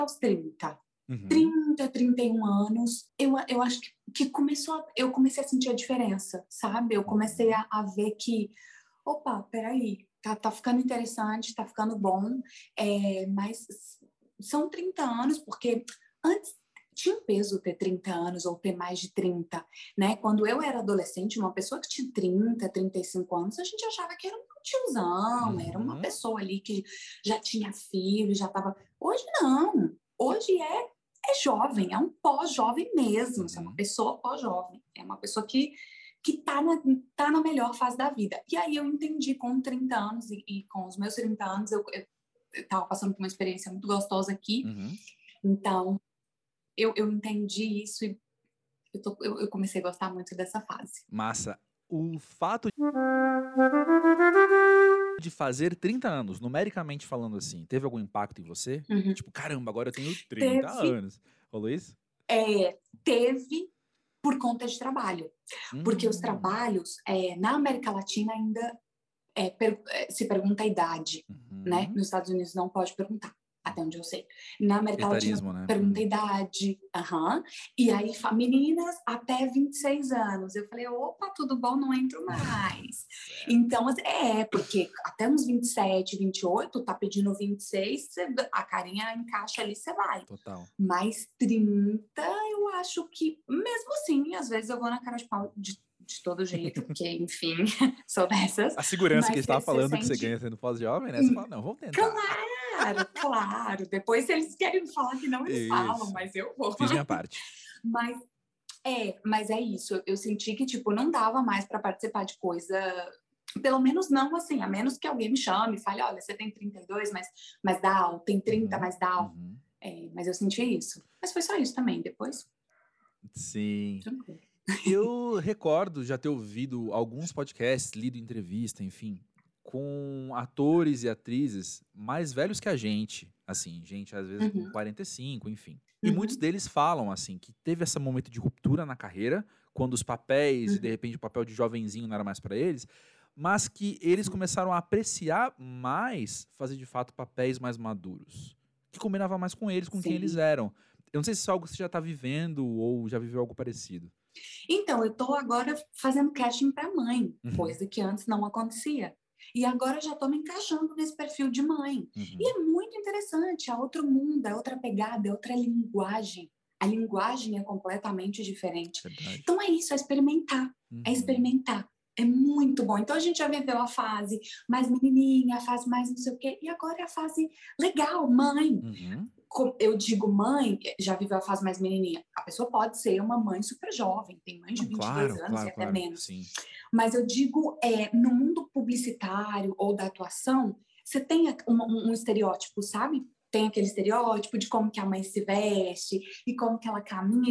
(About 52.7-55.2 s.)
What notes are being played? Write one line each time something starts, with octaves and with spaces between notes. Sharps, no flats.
D4
C4
C4
D4
E4
E4
F4
G4
G4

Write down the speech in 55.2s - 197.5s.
de fazer 30 anos, numericamente falando assim, teve algum impacto em você? Uhum. Tipo, caramba, agora eu tenho 30 Teve. anos. Rolou isso? É, teve por conta de trabalho. Porque os Hum. trabalhos, é, na América Latina, ainda é, per- é, se pergunta a idade, Uhum. né? Nos Estados Unidos não pode perguntar, até onde eu sei. Na América Latina, né? pergunta a idade. aham. E aí, meninas até 26 anos. Eu falei, opa, tudo bom, não entro mais. Então, assim, é, porque até uns 27, 28, tá pedindo 26, você- a carinha encaixa ali, você vai. Total. Mas 30, eu acho que, mesmo assim, às vezes eu vou na cara de pau de, de todo jeito, porque, enfim, sou dessas. A segurança Mas que a gente tava falando que você sente- ganha sendo pós-jovem, né? Você fala, não, vamos tentar. Claro, claro. Depois, se eles querem falar que não, eles Isso. falam, mas eu vou. Fiz minha parte. Mas é, mas é isso. Eu, eu senti que, tipo, não dava mais para participar de coisa. Pelo menos não assim, a menos que alguém me chame e fale, olha, você tem 32, mas, mas dá, tem 30, Uhum. mas dá. Uhum. É, mas eu senti isso. Mas foi só isso também, depois, Sim. tranquilo. Eu recordo já ter ouvido alguns podcasts, lido entrevista, enfim, com atores e atrizes mais velhos que a gente. Assim, gente, às vezes Uhum. com 45, enfim. E Uhum. muitos deles falam, assim, que teve esse momento de ruptura na carreira, quando os papéis, e Uhum. de repente o papel de jovenzinho não era mais pra eles, mas que eles começaram a apreciar mais fazer de fato papéis mais maduros. Que combinava mais com eles, com quem Sim. eles eram. Eu não sei se isso é algo que você já tá vivendo ou já viveu algo parecido. Então, eu tô agora fazendo casting para mãe, Uhum. coisa que antes não acontecia. E agora já tô me encaixando nesse perfil de mãe. Uhum. E é muito interessante, é outro mundo, é outra pegada, é outra linguagem. A linguagem é completamente diferente. Verdade. Então é isso, é experimentar, Uhum. é experimentar. É muito bom. Então a gente já viveu a fase mais menininha, a fase mais não sei o quê, e agora é a fase legal, mãe. Uhum. Eu digo mãe, já viveu a fase mais menininha. A pessoa pode ser uma mãe super jovem, tem mãe de Não, 22 claro, anos claro, e até claro. menos. Sim. Mas eu digo, é, no mundo publicitário ou da atuação, você tem um, um- estereótipo, sabe? Tem aquele estereótipo de como que a mãe se veste e como que ela caminha